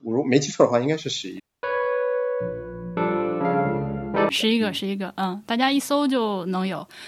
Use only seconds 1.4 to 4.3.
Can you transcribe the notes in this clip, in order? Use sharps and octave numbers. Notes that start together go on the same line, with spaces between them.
B4 C#5
A#1
F3 G3 D4 A4
C#3 F5
C#2
E3 G3 G#3 D#4 A4 D5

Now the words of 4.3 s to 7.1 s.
十一个，十一个，嗯，大家一搜就能有。